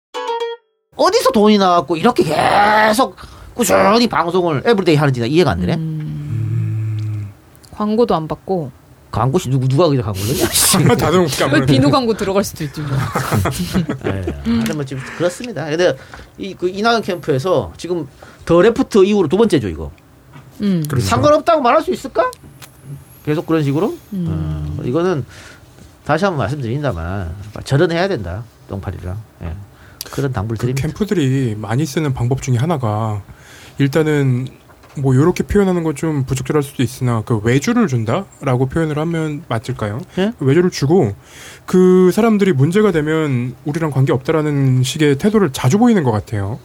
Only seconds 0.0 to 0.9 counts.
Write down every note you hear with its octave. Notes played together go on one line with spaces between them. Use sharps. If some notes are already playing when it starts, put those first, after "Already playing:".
C#4 F#4 A4 B4 C#5
A#4
A#4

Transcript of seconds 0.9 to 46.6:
어디서 돈이 나왔고 이렇게 계속 꾸준히 방송을 에브리데이 하는지 나 이해가 안 되네. 광고도 안 받고 광고시 누구 누가 그냥 광고를? 다들 웃겨. 왜 비누 광고 들어갈 수도 있지 뭐. 예. 하여튼 뭐 지금 그렇습니다. 근데 이그 이낙연 캠프에서 지금 더 레프트 이후로 두 번째죠 이거. 음. 그렇죠. 상관없다고 말할 수 있을까? 계속 그런 식으로? 음. 어, 이거는 다시 한번 말씀드린다만 절연해야 된다 똥파리랑 예. 그런 당부를 그 드립니다. 캠프들이 많이 쓰는 방법 중에 하나가 일단은 뭐 이렇게 표현하는 건좀 부적절할 수도 있으나 그 외주를 준다라고 표현을 하면 맞을까요? 예? 외주를 주고 그 사람들이 문제가 되면 우리랑 관계 없다라는 식의 태도를 자주 보이는 것 같아요.